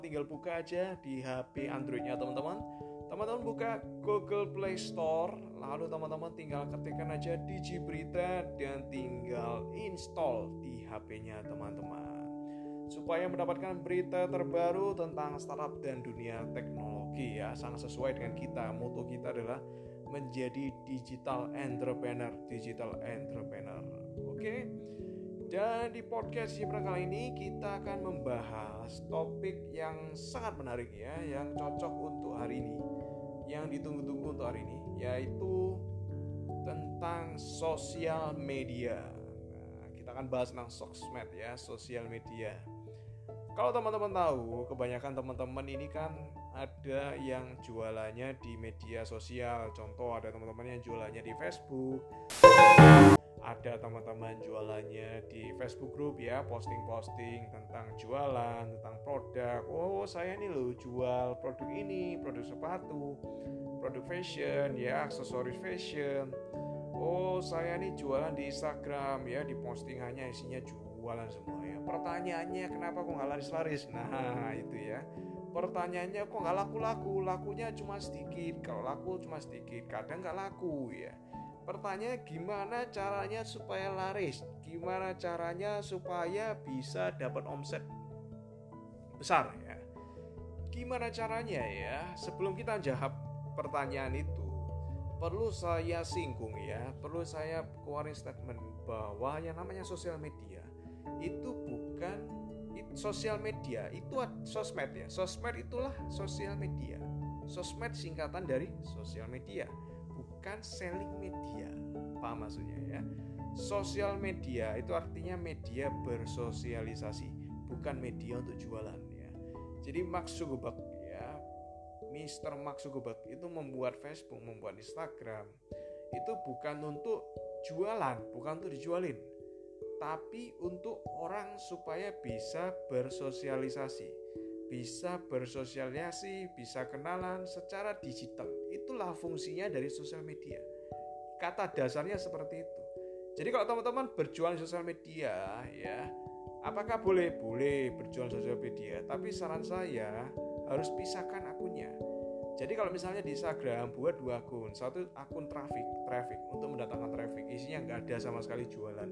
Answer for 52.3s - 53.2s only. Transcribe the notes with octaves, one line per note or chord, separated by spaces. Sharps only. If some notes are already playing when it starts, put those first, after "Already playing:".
C5
G#5
D#2
G2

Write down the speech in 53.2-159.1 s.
ada teman-teman jualannya di Facebook group ya posting-posting tentang jualan tentang produk. Oh saya ini loh jual produk ini produk sepatu produk fashion ya aksesoris fashion. Oh saya ini jualan di Instagram ya di postingannya isinya jualan semua ya. Pertanyaannya kenapa kok nggak laris-laris? Nah itu ya pertanyaannya kok nggak laku-laku lakunya cuma sedikit kalau laku cuma sedikit kadang nggak laku ya Pertanyaan gimana caranya supaya laris? Gimana caranya supaya bisa dapat omset besar ya? Gimana caranya ya? Sebelum kita jawab pertanyaan itu, perlu saya singgung ya, perlu saya keluarin statement bahwa yang namanya sosial media itu bukan sosial media itu sosmed ya. Sosmed itulah sosial media. Sosmed singkatan dari sosial media bukan selling media. Paham maksudnya ya? Sosial media itu artinya media bersosialisasi, bukan media untuk jualan ya. Jadi Mark Zuckerberg ya, Mr. Mark Zuckerberg itu membuat Facebook, membuat Instagram itu bukan untuk jualan, bukan untuk dijualin, tapi untuk orang supaya bisa bersosialisasi bisa bersosialisasi, bisa kenalan secara digital. Itulah fungsinya dari sosial media. Kata dasarnya seperti itu. Jadi kalau teman-teman berjualan sosial media, ya, apakah boleh? Boleh berjualan sosial media, tapi saran saya harus pisahkan akunnya. Jadi kalau misalnya di Instagram buat dua akun, satu akun traffic, traffic untuk mendatangkan traffic, isinya nggak ada sama sekali jualan